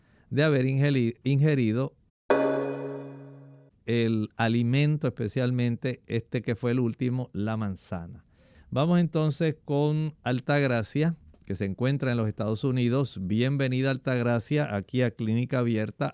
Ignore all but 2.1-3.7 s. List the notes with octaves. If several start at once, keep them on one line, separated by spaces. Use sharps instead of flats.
C#3 B4 D#5